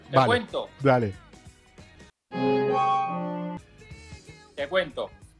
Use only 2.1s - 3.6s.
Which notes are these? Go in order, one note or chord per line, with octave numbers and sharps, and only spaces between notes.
C3 F#3 G#3 C4 G#4
G5 C#6 D#6
F3 D4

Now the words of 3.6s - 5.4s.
te cuento.